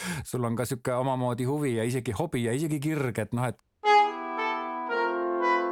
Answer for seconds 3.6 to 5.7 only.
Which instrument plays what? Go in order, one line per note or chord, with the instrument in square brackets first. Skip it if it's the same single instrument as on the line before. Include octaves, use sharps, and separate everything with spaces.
[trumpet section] B3 E4 G4 G#4
A4
A3 C4 F4 A#4
B4